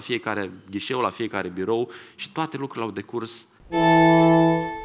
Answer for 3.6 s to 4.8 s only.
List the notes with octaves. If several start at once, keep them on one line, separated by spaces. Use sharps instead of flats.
E3 A4
A4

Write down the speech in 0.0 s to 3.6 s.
fiecare ghișeu, la fiecare birou și toate lucrurile au decurs